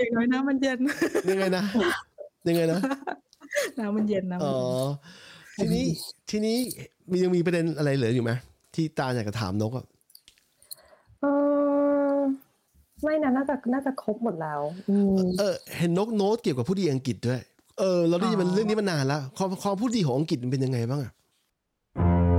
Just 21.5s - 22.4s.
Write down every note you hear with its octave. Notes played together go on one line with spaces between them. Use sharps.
F2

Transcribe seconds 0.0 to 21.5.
น้อยน้ำมันเย็นยังไงนะยังไงนะน้ำมันเย็นน้ำมันอ๋อเย็นทีนี้ทีนี้มียังมีประเด็นอะไรเหลืออยู่ไหมที่ตาอยากจะถามนกอะเออไม่นะน่าจะน่าจะครบหมดแล้วอืมเออ เห็นนกโน้ตเกี่ยวกับผู้ดีอังกฤษด้วยเออ เราได้ยินมันเรื่องนี้มานานแล้วความความผู้ดีของอังกฤษมันเป็นยังไงบ้างอะ